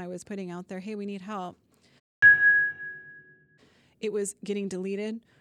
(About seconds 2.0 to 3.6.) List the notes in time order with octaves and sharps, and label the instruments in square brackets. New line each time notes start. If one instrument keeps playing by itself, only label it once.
[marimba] G#6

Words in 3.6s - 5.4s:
it was getting deleted